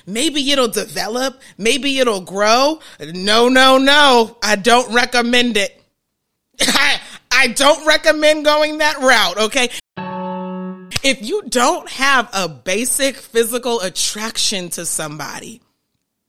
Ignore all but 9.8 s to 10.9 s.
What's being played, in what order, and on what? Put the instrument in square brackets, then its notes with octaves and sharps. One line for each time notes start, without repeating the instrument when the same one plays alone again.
[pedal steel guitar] F#3 C#5 A5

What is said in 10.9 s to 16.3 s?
If you don't have a basic physical attraction to somebody,